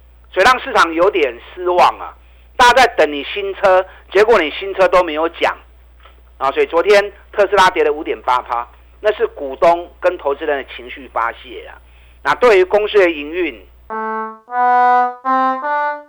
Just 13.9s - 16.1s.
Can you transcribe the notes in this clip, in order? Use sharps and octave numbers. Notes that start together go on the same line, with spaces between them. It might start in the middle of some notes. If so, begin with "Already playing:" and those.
Already playing: A3
B3
C4
D4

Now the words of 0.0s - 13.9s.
所以让市场有点失望啊！大家在等你新车，结果你新车都没有讲啊！所以昨天特斯拉跌了五点八趴，那是股东跟投资人的情绪发泄啊！那对于公司的营运